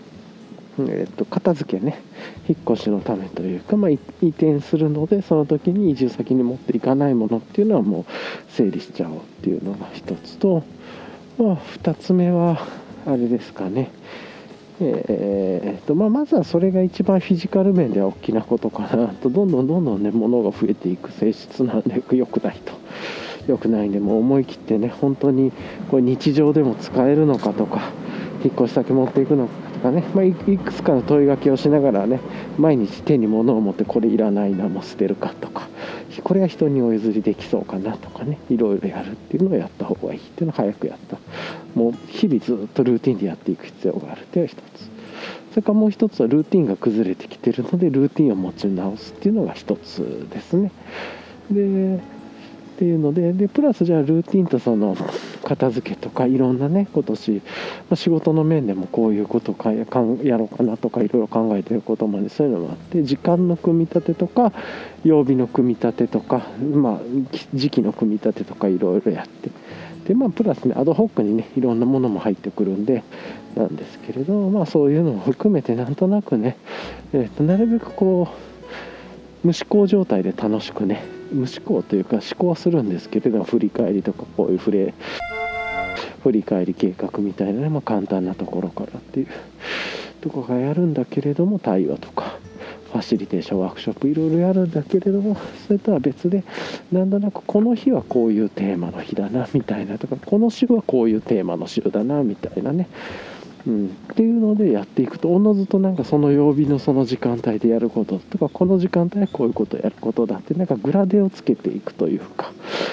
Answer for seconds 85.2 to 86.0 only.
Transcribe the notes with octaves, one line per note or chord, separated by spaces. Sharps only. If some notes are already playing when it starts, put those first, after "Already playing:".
Already playing: F5
A3
A3
F#2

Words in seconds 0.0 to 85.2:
えー、と片付けね引っ越しのためというか、まあ、移転するのでその時に移住先に持っていかないものっていうのはもう整理しちゃおうっていうのが一つと、まあ、2つ目は あれですかね。えーとまあ、まずはそれが一番フィジカル面では大きなことかなと。どんどんどんどんね物が増えていく性質なんで良くないと。良くないんでもう思い切ってね本当にこれ日常でも使えるのかとか引っ越し先持っていくのかかね、まあ、いくつかの問いかけをしながらね毎日手に物を持ってこれいらないなもう捨てるかとかこれは人にお譲りできそうかなとかねいろいろやるっていうのをやった方がいい。っていうのを早くやった。もう日々ずっとルーティンでやっていく必要があるというのが一つ。それからもう一つはルーティンが崩れてきてるのでルーティンを持ち直すっていうのが一つですね。でっていうのででプラスじゃあルーティンとその片付けとかいろんなね今年、ま、仕事の面でもこういうことかやろうかなとかいろいろ考えてることまでそういうのもあって時間の組み立てとか曜日の組み立てとか、まあ、時期の組み立てとかいろいろやって。でまあプラスねアドホックにねいろんなものも入ってくるんでなんですけれどまあそういうのも含めてなんとなくね、えー、となるべくこう無思考状態で楽しくね無思考というか思考はするんですけれども振り返りとかこういう振れ